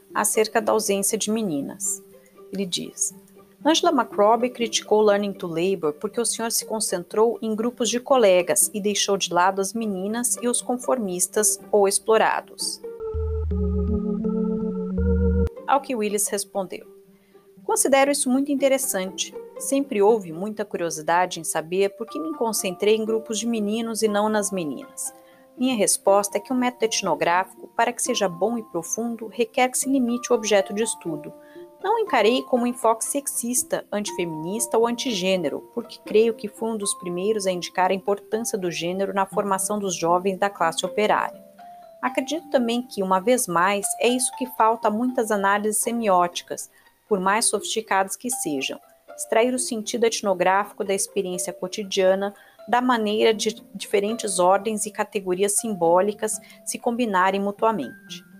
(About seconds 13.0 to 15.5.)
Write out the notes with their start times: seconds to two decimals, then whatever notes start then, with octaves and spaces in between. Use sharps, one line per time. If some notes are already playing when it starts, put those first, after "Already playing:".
Already playing: A4
13.14 D#2
13.51 F#3 G#4
13.88 A3
14.24 F#3 A4
14.61 F#3
14.98 D#2 A#4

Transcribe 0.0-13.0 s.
acerca da ausência de meninas. Ele diz: Angela McRobbie criticou Learning to Labor porque o senhor se concentrou em grupos de colegas e deixou de lado as meninas e os conformistas ou explorados.